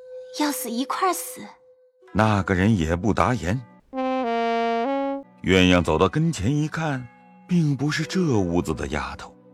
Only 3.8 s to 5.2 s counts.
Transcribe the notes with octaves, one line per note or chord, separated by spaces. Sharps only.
C4
A#3
C#4